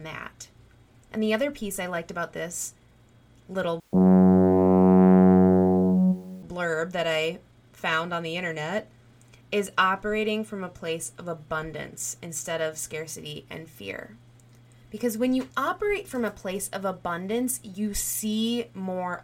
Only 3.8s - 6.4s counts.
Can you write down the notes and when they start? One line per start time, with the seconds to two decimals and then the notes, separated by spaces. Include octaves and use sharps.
3.94 F#2 F#3